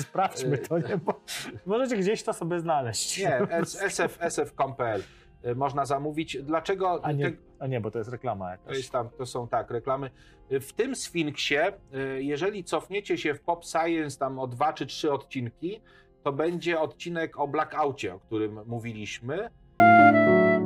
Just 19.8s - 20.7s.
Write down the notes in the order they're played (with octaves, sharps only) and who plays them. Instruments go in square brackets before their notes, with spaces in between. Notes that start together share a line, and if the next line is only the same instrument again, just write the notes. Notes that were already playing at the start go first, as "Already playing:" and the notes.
Already playing: [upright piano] A2 F#3 [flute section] F5
[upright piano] D4
[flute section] E5
[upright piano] F#3